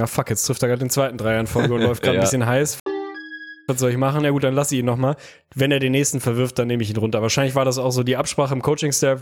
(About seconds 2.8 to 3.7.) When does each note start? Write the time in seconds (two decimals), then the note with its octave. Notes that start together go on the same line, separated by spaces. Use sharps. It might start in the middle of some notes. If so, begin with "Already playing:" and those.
2.86 D#4 G4
3.14 G#6